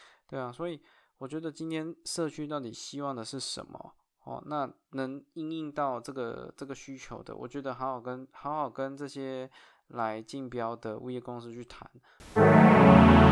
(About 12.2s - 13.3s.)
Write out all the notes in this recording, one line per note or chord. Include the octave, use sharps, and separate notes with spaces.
G#2 D#3 F#3 A3
E2 C#3 F#3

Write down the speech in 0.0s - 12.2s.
对啊，所以我觉得今天社区到底希望的是什么？哦，那能应应到这个这个需求的，我觉得好好跟好好跟这些来竞标的物业公司去谈。